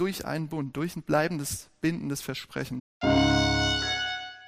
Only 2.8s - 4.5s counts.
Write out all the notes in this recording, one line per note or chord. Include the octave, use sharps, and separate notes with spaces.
C#2 G#2 F#5
G#6